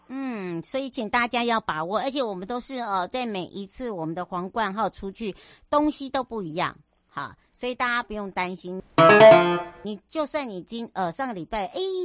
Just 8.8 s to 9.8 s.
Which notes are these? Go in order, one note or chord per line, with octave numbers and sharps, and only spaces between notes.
E3
G#3
A3
F3